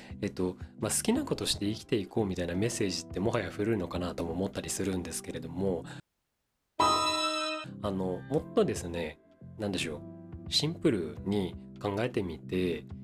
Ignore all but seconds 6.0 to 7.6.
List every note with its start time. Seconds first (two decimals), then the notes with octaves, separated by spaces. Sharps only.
6.80 D#4 B5 D#6 E6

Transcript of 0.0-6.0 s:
えっと、まあ、好きなことして生きていこうみたいなメッセージってもはや古いのかなとも思ったりするんですけれども、